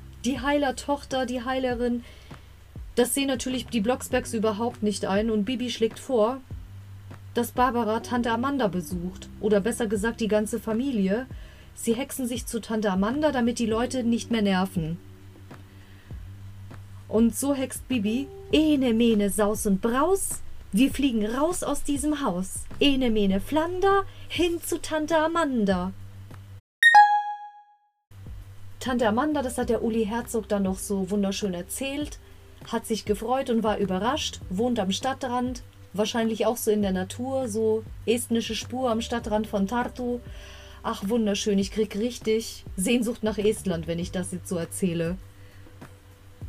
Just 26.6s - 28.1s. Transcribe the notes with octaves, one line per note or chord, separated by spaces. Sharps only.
A#6
G#5